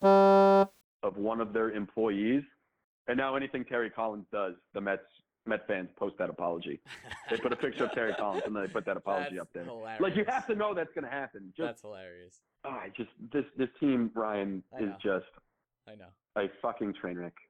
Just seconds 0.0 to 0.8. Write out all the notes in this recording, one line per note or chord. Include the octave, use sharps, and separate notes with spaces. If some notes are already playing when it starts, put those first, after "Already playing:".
G3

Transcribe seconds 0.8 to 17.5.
of one of their employees, and now anything Terry Collins does, the Mets Met fans post that apology. They put a picture of Terry Collins and then they put that apology That's up there. hilarious. Like you have to know that's going to happen. Just That's hilarious. I just this this team, Ryan, is just I know. a fucking train wreck.